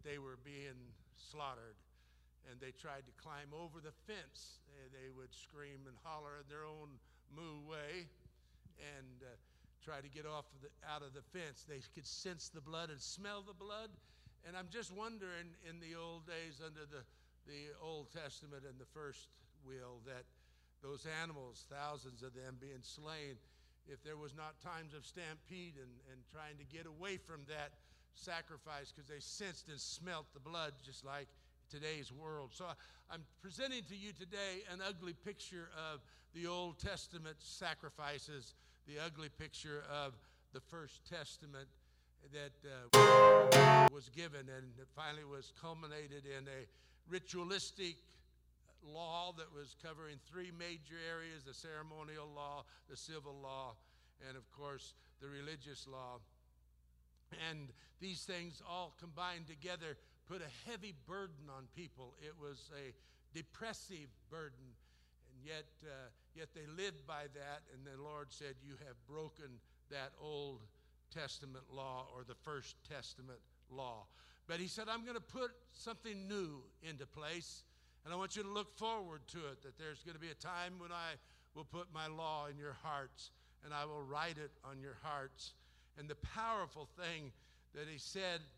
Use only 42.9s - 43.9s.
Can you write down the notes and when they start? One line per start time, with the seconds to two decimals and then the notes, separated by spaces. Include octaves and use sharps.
42.93 C3 D#3 G#3 C5
43.52 C#3 F#3 A3